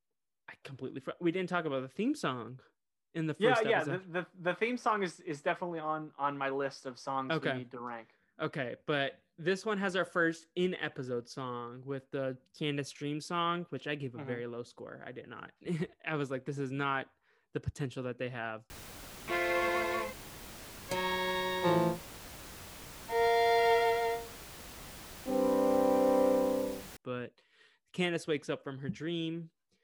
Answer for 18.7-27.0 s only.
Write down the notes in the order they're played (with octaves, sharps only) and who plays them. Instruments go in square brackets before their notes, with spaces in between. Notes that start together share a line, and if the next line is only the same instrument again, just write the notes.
[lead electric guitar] A3 [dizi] F4 [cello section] C5
[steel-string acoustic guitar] F#3 [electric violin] C#5 A#5
[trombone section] A2 E3 [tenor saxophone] F3
[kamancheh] A#4 F5
[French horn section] G3 C4 D4 B4 C5